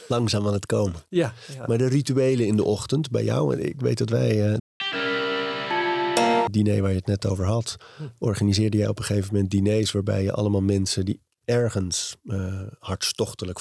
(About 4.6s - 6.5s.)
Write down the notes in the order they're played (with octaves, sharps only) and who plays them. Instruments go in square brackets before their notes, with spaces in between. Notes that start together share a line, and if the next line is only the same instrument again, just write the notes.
[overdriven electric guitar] G4
[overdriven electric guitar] G3 E4 [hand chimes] C#4 A#4 F6
[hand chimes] F4 G#6 C#7 [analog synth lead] A5
[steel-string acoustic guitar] A#3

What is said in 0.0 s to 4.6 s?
Langzaam aan het komen. Ja, ja, Maar de rituelen in de ochtend bij jou, ik weet dat wij, uh,